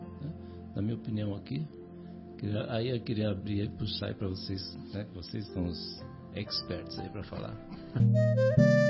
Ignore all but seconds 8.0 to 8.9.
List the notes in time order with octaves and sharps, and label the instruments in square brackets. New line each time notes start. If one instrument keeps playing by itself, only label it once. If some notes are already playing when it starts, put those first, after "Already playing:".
Already playing: [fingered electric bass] A#2 G3 A#3
[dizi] D#5
C5
D#5
[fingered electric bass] C3 D#3 G3 A#3 [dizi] D5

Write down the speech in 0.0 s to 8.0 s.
né? na minha opinião aqui, aí eu queria abrir e puxar para vocês, né? vocês são os experts aí para falar.